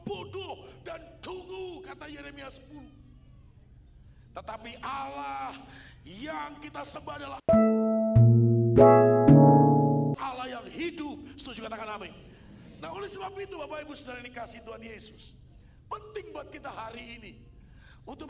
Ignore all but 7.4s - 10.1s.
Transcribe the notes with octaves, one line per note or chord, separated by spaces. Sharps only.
A3 E5
A#2
B3 G#4 C#5 E5
D3 A#3 C#4 D#4